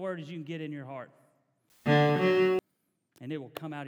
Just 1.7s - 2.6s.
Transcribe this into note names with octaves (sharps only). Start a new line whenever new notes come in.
D3
F#3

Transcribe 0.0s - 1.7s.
word as you can get in your heart,